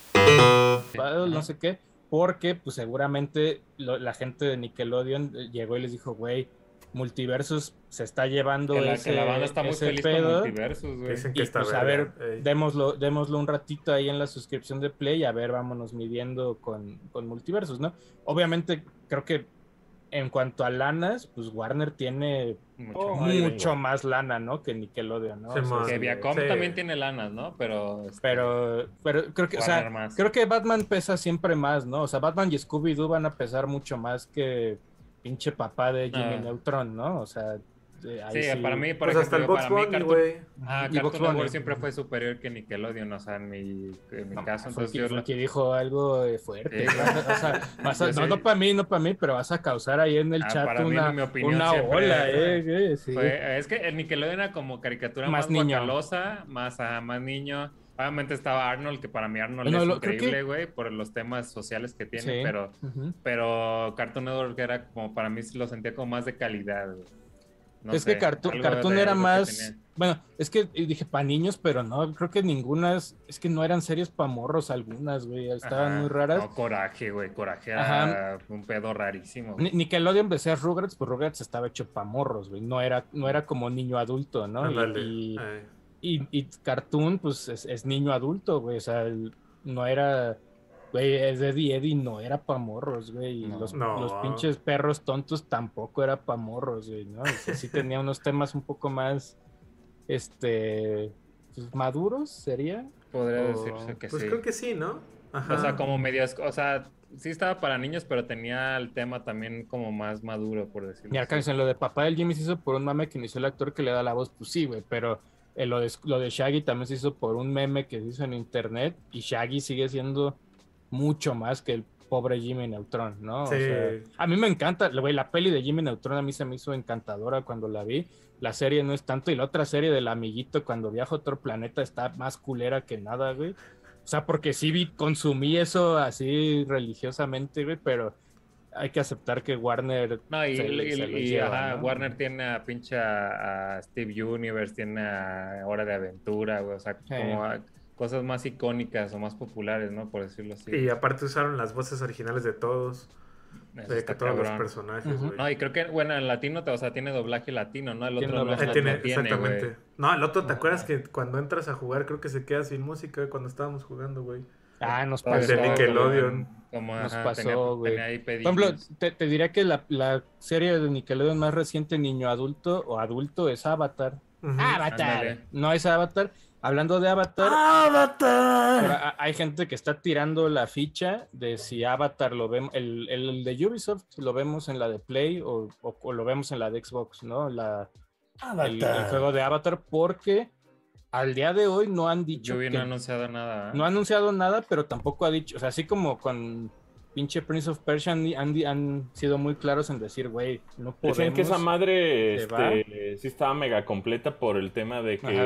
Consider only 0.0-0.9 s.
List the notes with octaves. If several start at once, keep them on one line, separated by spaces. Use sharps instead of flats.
G2
D3
B2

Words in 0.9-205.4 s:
Battle, no sé qué, porque pues seguramente lo- la gente de Nickelodeon eh, llegó y les dijo, güey, Multiversus se está llevando Que la, ese, que la banda está muy feliz pedo, con Multiversus, güey. Dicen que y está pues a ver. Ey. démoslo, démoslo un ratito ahí en la suscripción de Play, a ver, vámonos midiendo con, con Multiversus, ¿no? Obviamente creo que en cuanto a lanas, pues Warner tiene Mucho Oh, más. mucho lana, ¿no? Que Nickelodeon, ¿no? Sí, O sea, man. Que Viacom Sí. también tiene lanas, ¿no? Pero... este, Pero, pero creo que, o sea, creo que Batman pesa siempre más, ¿no? O sea, Batman y Scooby-Doo van a pesar mucho más que pinche papá de Jimmy Ah. Neutron, ¿no? O sea, eh, ahí Sí, para mí, por Pues hasta el ejemplo, Box para mí Bunny, Cartoon, ah, Box Cartoon Network Bunny. siempre fue superior que Nickelodeon, o sea, en mi, en mi No, caso, entonces Funky, yo... Funky dijo algo eh, fuerte. Sí. A- o sea, vas a- no, no para mí, no para mí, pero vas a causar ahí en el Ah, chat para mí, una, mi opinión una siempre ola, eh, sí. Fue- es que el Nickelodeon era como caricatura Más más, niño. guacalosa, más, ajá, más niño. Obviamente estaba Arnold, que para mí Arnold No, es lo- increíble, que- güey, por los temas sociales que tiene, Sí. pero, Ujú. pero Cartoon Network era como, para mí lo sentía como más de calidad, güey. No es sé, que Cartoon, Cartoon de- era más. Bueno, es que dije para niños, pero no, creo que ninguna. Es que no eran series para morros algunas, güey. Estaban Ajá. muy raras. No, Coraje, güey, Coraje era Ajá. un pedo rarísimo. Ni- Nickelodeon decía Rugrats, pues Rugrats estaba hecho para morros, güey. No era, no era como niño adulto, ¿no? Y- Ándale. y. y, y Cartoon, pues es, es niño adulto, güey. O sea, el- no era. Güey, es de Eddie Eddie, no era pa' morros, güey. Y No. los, No. los pinches perros tontos tampoco era pa' morros, güey, ¿no? O sea, sí tenía unos temas un poco más, este, pues, maduros, ¿sería? Podría O- decirse que pues sí. creo que sí, ¿no? Ajá. O sea, como medias, o sea, sí estaba para niños, pero tenía el tema también como más maduro, por decirlo Mira, así. Carlos, lo de papá del Jimmy se hizo por un mame que inició el actor que le da la voz, pues sí, güey, pero eh, lo, de, lo de Shaggy también se hizo por un meme que se hizo en internet y Shaggy sigue siendo mucho más que el pobre Jimmy Neutron, ¿no? O Sí. sea, a mí me encanta, güey, la peli de Jimmy Neutron a mí se me hizo encantadora cuando la vi, la serie no es tanto y la otra serie del amiguito cuando viaja a otro planeta está más culera que nada, güey. O sea, porque sí vi, consumí eso así religiosamente, güey, pero hay que aceptar que Warner No, y, se- y- se los y, lleva, ajá, ¿no? Warner tiene a pinche a, a Steve Universe, tiene a Hora de Aventura, güey, o sea, Sí. como a- cosas más icónicas o más populares, ¿no? Por decirlo así. Y aparte usaron las voces originales de todos. Eso De que todos los personajes, güey. No, y creo que, bueno, en latino, o sea, tiene doblaje latino, ¿no? El otro no, doblaje Ahí no tiene, tiene, exactamente. No, el otro, ¿te acuerdas que cuando entras a jugar creo que se queda sin música cuando estábamos jugando, güey? Ah, nos El pasó. de Nickelodeon. Como, Nos ajá, pasó, güey. Por ejemplo, te, te diría que la, la serie de Nickelodeon más reciente, niño adulto o adulto, es Avatar. Ujú. Avatar. No es Avatar. Hablando de Avatar, ¡Avatar! hay gente que está tirando la ficha de si Avatar lo vemos, el, el de Ubisoft lo vemos en la de Play o, o- o lo vemos en la de Xbox, ¿no? La, el, el juego de Avatar, porque al día de hoy no han dicho Yubi que- no ha anunciado nada. ¿eh? no ha anunciado nada, pero tampoco ha dicho, o sea, así como con pinche Prince of Persia han, han- han sido muy claros en decir, güey, no podemos. Decían que esa madre este, sí estaba mega completa por el tema de que Ajá.